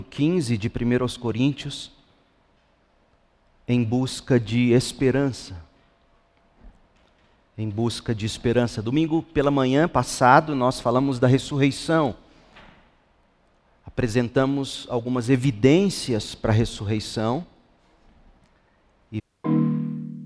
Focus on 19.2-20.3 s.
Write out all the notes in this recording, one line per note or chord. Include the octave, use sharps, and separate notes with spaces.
D#3 G3 A#3 C#4 D#4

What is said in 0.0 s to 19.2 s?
15 de 1 Coríntios em busca de esperança. Em busca de esperança. Domingo pela manhã passado nós falamos da ressurreição apresentamos algumas evidências para a ressurreição e